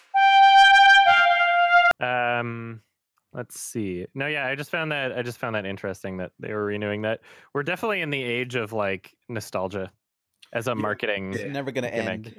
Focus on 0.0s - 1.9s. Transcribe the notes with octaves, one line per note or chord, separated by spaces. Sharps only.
G5
F5
F5